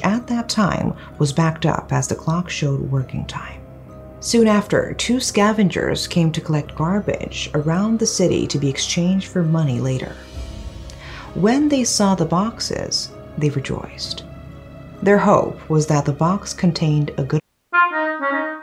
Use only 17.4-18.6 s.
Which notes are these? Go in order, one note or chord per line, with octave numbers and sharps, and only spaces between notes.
F4
D#4
C#4
D#4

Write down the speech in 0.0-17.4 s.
at that time was backed up as the clock showed working time. Soon after, two scavengers came to collect garbage around the city to be exchanged for money later. When they saw the boxes, they rejoiced. Their hope was that the box contained a good